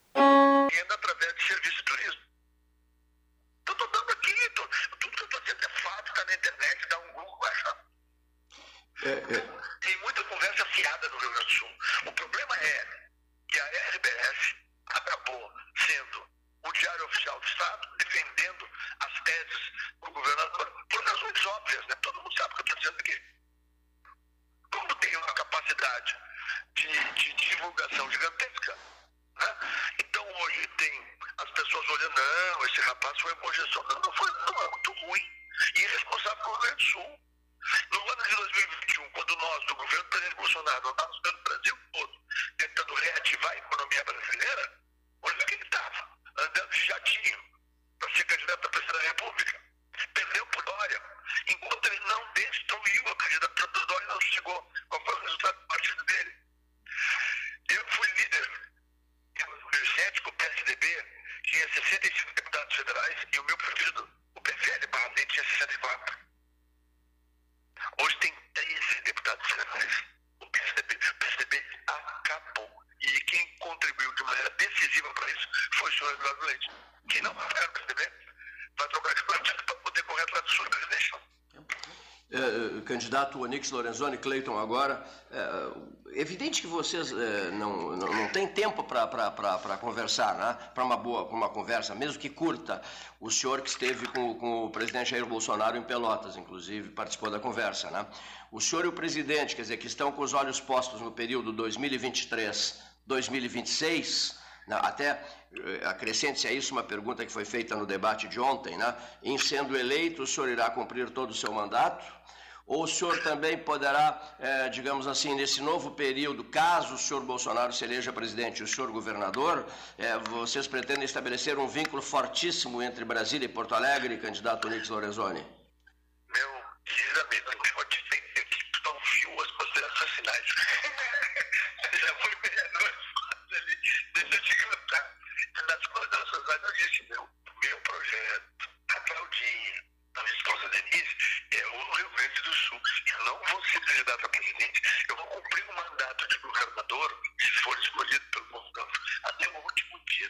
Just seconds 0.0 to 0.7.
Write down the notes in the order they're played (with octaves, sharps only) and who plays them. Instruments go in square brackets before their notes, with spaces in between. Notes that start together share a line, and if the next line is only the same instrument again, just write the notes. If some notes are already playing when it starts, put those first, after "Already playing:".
[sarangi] C#4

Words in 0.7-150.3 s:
renda através de serviço de turismo. Então, estou dando aqui, tô, tudo que eu estou dizendo é fato, está na internet, dá um Google, vai achar. É, é. Tem muita conversa fiada no Rio Grande do Sul. O problema é que a RBS acabou sendo o Diário Oficial do Estado, defendendo as teses do governador, por razões óbvias, né? Todo mundo sabe o que eu estou dizendo aqui. Como tem uma capacidade de, de divulgação gigantesca, né? Então hoje tem as pessoas olhando, não, esse rapaz foi uma objeção. Não, não foi não, é muito ruim. E irresponsável com o Rio Grande do Sul. No ano de 2021, quando nós, do governo do presidente Bolsonaro, andávamos pelo Brasil todo, tentando reativar a economia brasileira, olha que ele estava, andando de jatinho, para ser candidato a presidente da República. Perdeu por Dória. Enquanto ele não destruiu a candidatura do Dória, não chegou. Qual foi o resultado do partido dele? Eu fui líder do cético PSDB, tinha 65 deputados federais e o meu partido, o PFL, Barra tinha 64. Hoje tem 13 deputados federais. O PSDB, o PSDB acabou. E quem contribuiu de maneira decisiva para isso foi o senhor Eduardo Leite. Quem não vai o PSDB vai trocar de partido para poder correr atrás do presidente. É, é, candidato Onix Lorenzoni, Cleiton agora, é, evidente que vocês é, não, não, não têm tempo para conversar, né? para uma boa uma conversa, mesmo que curta. O senhor que esteve com, com, o presidente Jair Bolsonaro em Pelotas, inclusive, participou da conversa. Né? O senhor e o presidente, quer dizer, que estão com os olhos postos no período 2023-2026, né? Até eh, acrescente-se a isso uma pergunta que foi feita no debate de ontem, né? em sendo eleito, o senhor irá cumprir todo o seu mandato? Ou o senhor também poderá, é, digamos assim, nesse novo período, caso o senhor Bolsonaro se eleja presidente e o senhor governador, é, vocês pretendem estabelecer um vínculo fortíssimo entre Brasília e Porto Alegre, candidato Nix Lorenzoni? Meu querido amigo, eu vou te dizer que estão as considerações finais. Já foi deixa eu te contar. Nas finais eu disse, meu, meu projeto, a Claudinha, a minha esposa Denise, é o Rio Grande do Sul. Eu não vou ser candidato a presidente, eu vou cumprir um mandato de governador, se for escolhido pelo povo até o último dia